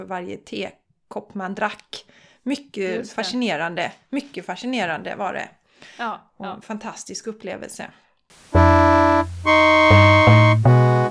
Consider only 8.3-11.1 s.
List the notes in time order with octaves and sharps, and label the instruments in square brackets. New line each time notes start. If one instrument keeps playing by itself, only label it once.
[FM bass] F2 [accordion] D4 E4
[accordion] D#4 C6 C#6
[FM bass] G2
A2
[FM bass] B2 [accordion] G#3 B3 F#4